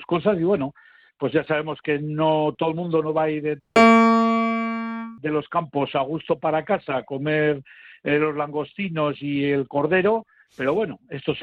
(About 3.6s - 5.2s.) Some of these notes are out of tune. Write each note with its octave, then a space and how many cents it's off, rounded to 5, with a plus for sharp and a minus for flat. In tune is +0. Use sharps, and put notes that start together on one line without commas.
A#3 -45